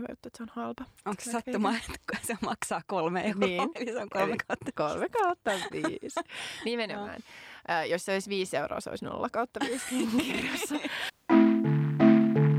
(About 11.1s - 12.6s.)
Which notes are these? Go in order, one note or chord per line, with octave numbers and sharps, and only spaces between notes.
A3 C4 E4
D3
A3 C4 E4
D3